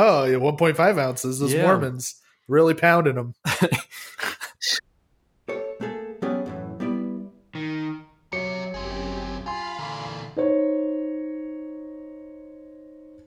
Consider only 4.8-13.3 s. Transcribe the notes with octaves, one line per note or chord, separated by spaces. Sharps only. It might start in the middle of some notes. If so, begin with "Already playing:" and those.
G4 A4 C#5
A3 A#3 G#4 A4
F#3 B3 C#4 G4 G#4 D5
F#2 A2 E3
G3 B3 E4 D5
D#3
F#3 F#4 G4 C#5 E5 C#7
G1 F#2 C4 G4 G#4
F4 F5 G#5 B5 C6
A#2 D3 E3
D#4 C5 C#5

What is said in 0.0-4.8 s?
yeah, yeah, 1.5 ounces. Those Yeah. Mormons really pounding them.